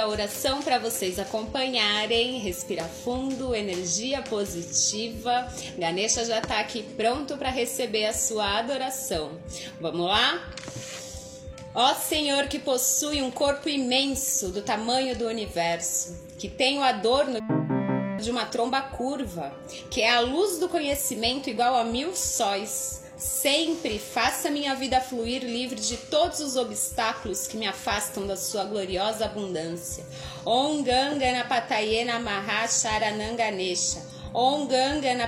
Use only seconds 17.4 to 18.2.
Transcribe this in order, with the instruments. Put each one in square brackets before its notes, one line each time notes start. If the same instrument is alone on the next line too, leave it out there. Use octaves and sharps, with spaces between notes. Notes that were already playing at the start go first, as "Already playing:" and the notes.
Already playing: [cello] A3
[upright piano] C3 D#3
[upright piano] C3 [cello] G3
[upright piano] C3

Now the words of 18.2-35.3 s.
de uma tromba curva, que é a luz do conhecimento igual a mil sóis. Sempre faça minha vida fluir livre de todos os obstáculos que me afastam da sua gloriosa abundância. Om Ganga Patayena Maha Sharananganesha. Om Ganga